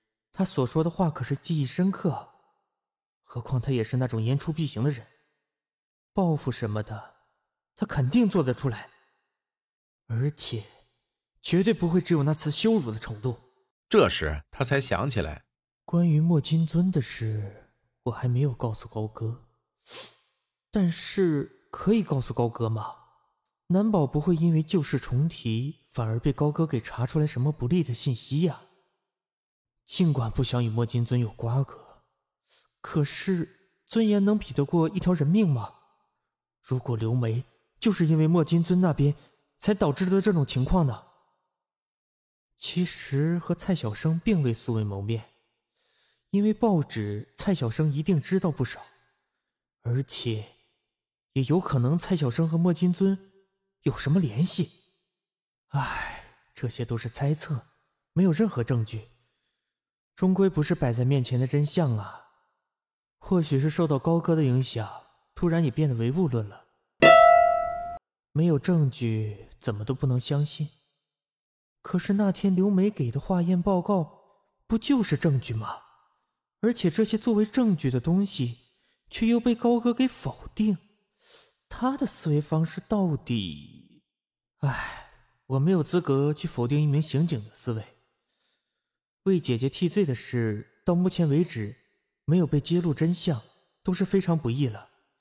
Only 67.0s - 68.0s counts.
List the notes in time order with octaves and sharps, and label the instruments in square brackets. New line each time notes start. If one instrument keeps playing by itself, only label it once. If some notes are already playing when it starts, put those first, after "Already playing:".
[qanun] E5 F5